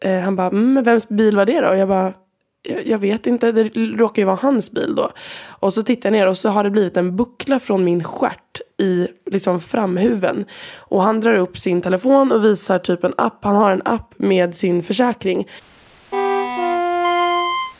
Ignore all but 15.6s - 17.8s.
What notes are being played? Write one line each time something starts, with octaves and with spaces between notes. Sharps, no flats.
B3 G4
F4
C6